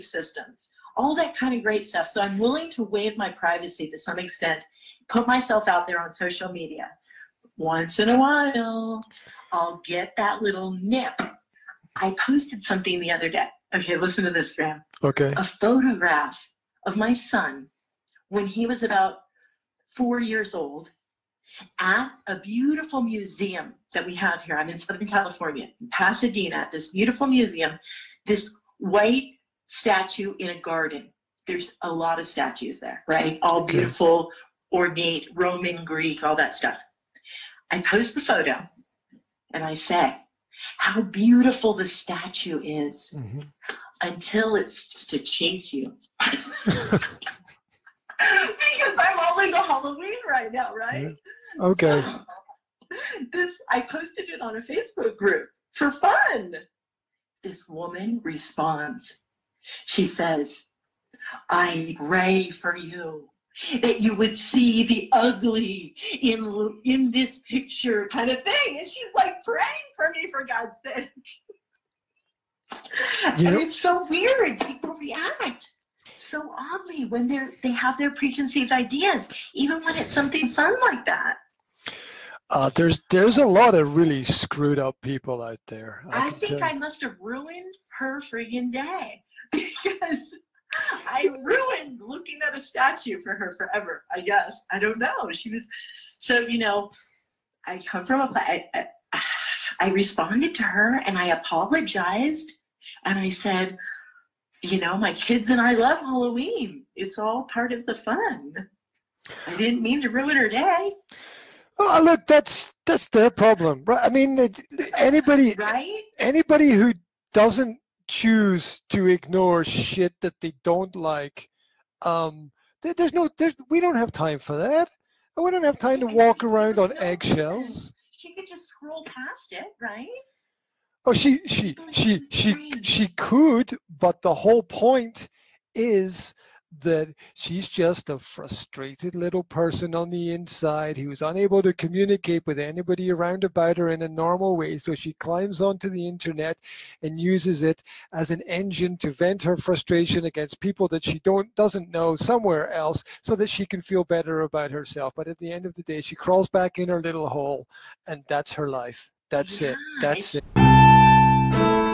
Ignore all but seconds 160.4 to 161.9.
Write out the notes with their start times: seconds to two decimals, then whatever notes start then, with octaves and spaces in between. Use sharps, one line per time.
160.56 C2 G5 A5
161.51 A3 E4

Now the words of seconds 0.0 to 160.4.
systems, all that kind of great stuff. So I'm willing to waive my privacy to some extent, put myself out there on social media. Once in a while, I'll get that little nip. I posted something the other day. Okay, listen to this, Graham. Okay. A photograph of my son when he was about four years old at a beautiful museum that we have here. I'm in Southern California, in Pasadena, at this beautiful museum. This white statue in a garden. There's a lot of statues there, right? All beautiful, ornate, Roman, Greek, all that stuff. I post the photo and I say, how beautiful the statue is mm-hmm. until it's to chase you. because I'm all into Halloween right now, right? Okay. So, this I posted it on a Facebook group for fun. This woman responds, she says, I pray for you that you would see the ugly in in this picture kind of thing. And she's like praying for me for God's sake. You and it's so weird. People react so oddly when they're they have their preconceived ideas, even when it's something fun like that. Uh, there's there's a lot of really screwed up people out there. I, I think I must have ruined her friggin' day because I ruined looking at a statue for her forever. I guess I don't know. She was so you know. I come from a I, I, I responded to her and I apologized and I said, you know, my kids and I love Halloween. It's all part of the fun. I didn't mean to ruin her day. Oh, look, that's that's their problem, right? I mean, anybody, right? Anybody who doesn't choose to ignore shit that they don't like, um, there, there's no, there's, we don't have time for that. We don't have time to walk around on eggshells. She could just scroll past it, right? Oh, she, she, she, she, she could, but the whole point is that she's just a frustrated little person on the inside who's unable to communicate with anybody around about her in a normal way. So she climbs onto the internet and uses it as an engine to vent her frustration against people that she don't doesn't know somewhere else so that she can feel better about herself. But at the end of the day, she crawls back in her little hole and that's her life. That's yeah, it. That's it.